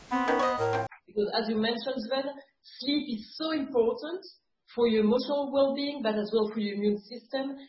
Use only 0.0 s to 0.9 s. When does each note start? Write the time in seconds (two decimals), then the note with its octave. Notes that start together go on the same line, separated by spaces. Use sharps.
0.11 B3 C4
0.28 D#3 C#4 B4
0.39 C5 C#5 D#5
0.59 A2 A#4
0.73 F3 C4